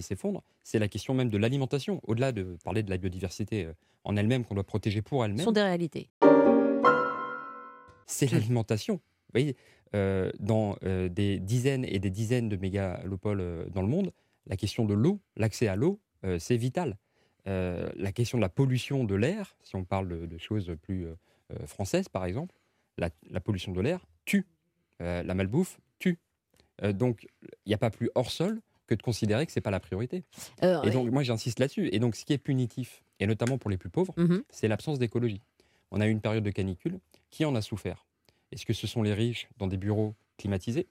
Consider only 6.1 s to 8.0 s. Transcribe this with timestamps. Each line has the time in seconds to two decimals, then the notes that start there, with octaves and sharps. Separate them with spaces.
6.22 C#4 D4 G4 A#4 D5
6.45 A#3 C#4 G4
6.83 B4 C6 E6 F6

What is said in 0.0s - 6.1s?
s'effondrent, c'est la question même de l'alimentation. Au-delà de parler de la biodiversité euh, en elle-même, qu'on doit protéger pour Ce elle-même, sont des réalités.